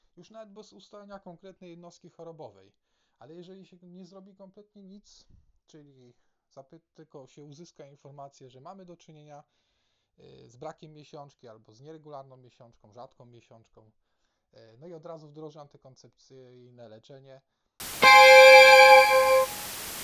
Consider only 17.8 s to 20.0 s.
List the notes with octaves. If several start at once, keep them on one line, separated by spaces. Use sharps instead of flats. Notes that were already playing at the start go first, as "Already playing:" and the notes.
C5 G#5 D7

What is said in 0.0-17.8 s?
już nawet bez ustalenia konkretnej jednostki chorobowej. Ale jeżeli się nie zrobi kompletnie nic, czyli tylko się uzyska informację, że mamy do czynienia y, z brakiem miesiączki albo z nieregularną miesiączką, rzadką miesiączką, no i od razu wdroży antykoncepcyjne leczenie,